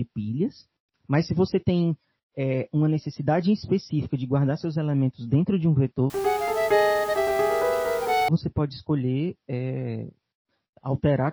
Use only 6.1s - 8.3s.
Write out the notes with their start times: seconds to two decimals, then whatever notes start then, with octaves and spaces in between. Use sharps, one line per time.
6.14 G4
6.24 G#4 F#5
6.40 F5
6.48 A4
6.55 E5
6.70 G#4 D#5
7.07 D#5
7.16 G4 E5
7.27 G4
7.39 G#4
7.50 A#4
7.62 B4
7.85 A#4
8.01 G5
8.07 A4 F#5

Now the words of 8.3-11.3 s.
você pode escolher é, alterar